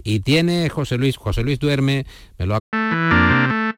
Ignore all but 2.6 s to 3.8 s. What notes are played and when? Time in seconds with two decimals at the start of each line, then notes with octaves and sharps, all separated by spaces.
2.73 A3
2.91 E3
3.11 F2 A#3 D4
3.30 C3
3.50 A3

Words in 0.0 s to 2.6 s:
y tiene José Luis José Luis Duerme me lo ha